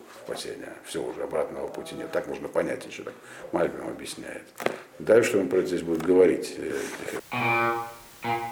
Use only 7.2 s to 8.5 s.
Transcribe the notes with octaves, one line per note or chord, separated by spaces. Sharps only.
B2
A#2
A#2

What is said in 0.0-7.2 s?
спасения. Все, уже обратного пути нет. Так можно понять еще, так Мальбим объясняет. Дальше он про это здесь будет говорить. Э,